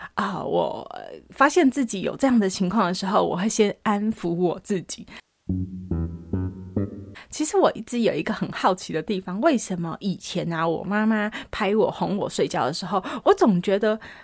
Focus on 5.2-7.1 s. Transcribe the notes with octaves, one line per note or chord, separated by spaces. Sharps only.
F#2
E2
F#2
G2